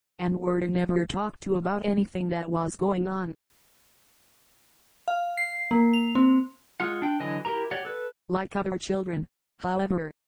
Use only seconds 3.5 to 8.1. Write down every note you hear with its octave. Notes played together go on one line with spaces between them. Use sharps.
F5
C7
A#3
F7
C4
G#3 F4 F#5
D4 G5
D3 E3 F#3 D#5 G#5
E4 G4 A#4 A#5
G4 C#5 D5 F#5
A4 B4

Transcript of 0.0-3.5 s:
and were never talked to about anything that was going on,